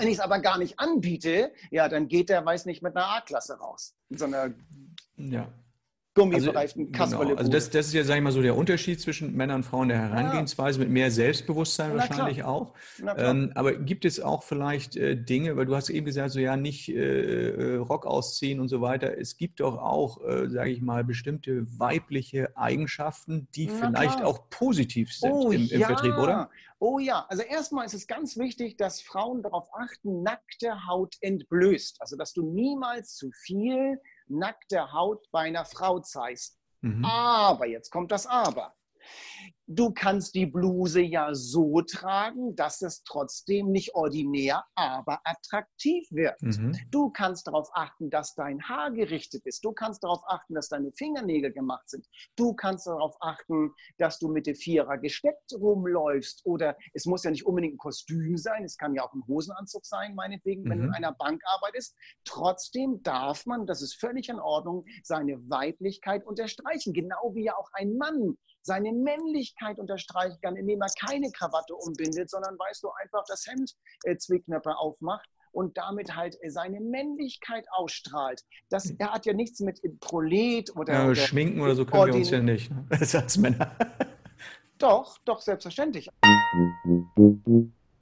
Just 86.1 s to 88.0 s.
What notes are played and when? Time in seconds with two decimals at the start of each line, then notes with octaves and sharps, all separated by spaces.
86.23 G#2 A#5
86.54 F2
86.86 F2
87.17 G#2
87.48 A#2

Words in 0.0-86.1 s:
Wenn ich es aber gar nicht anbiete, ja, dann geht der, weiß nicht, mit einer A-Klasse raus. So ja gummibereiften also, Genau. Also das, das ist ja, sag ich mal, so der Unterschied zwischen Männern und Frauen der Herangehensweise, mit mehr Selbstbewusstsein Na wahrscheinlich klar. auch. Ähm, aber gibt es auch vielleicht äh, Dinge, weil du hast eben gesagt, so ja, nicht äh, äh, Rock ausziehen und so weiter. Es gibt doch auch, äh, sage ich mal, bestimmte weibliche Eigenschaften, die Na vielleicht klar. auch positiv sind oh, im, im ja. Vertrieb, oder? Oh ja, also erstmal ist es ganz wichtig, dass Frauen darauf achten, nackte Haut entblößt. Also dass du niemals zu viel nackte Haut bei einer Frau zeigst. Mhm. Aber, jetzt kommt das Aber. Du kannst die Bluse ja so tragen, dass es trotzdem nicht ordinär, aber attraktiv wird. Mhm. Du kannst darauf achten, dass dein Haar gerichtet ist. Du kannst darauf achten, dass deine Fingernägel gemacht sind. Du kannst darauf achten, dass du mit der Vierer gesteckt rumläufst. Oder es muss ja nicht unbedingt ein Kostüm sein. Es kann ja auch ein Hosenanzug sein, meinetwegen, mhm. wenn du in mhm. einer Bank arbeitest. Trotzdem darf man, das ist völlig in Ordnung, seine Weiblichkeit unterstreichen. Genau wie ja auch ein Mann seine Männlichkeit unterstreichen kann, indem er keine Krawatte umbindet, sondern weißt du, einfach das Hemd äh, Zwicknöpfe aufmacht und damit halt äh, seine Männlichkeit ausstrahlt. Das, er hat ja nichts mit Prolet oder, ja, oder Schminken oder so können wir uns ja nicht, ne? als Männer. Doch, doch, selbstverständlich.